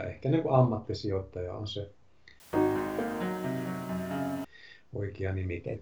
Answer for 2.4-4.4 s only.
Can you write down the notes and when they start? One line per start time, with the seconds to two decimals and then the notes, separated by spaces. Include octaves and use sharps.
2.53 G#1 D#4 F#4
2.75 G#2
2.98 A#3
3.20 F#3
3.44 C3
3.66 F#3
3.89 F#2
4.11 C#3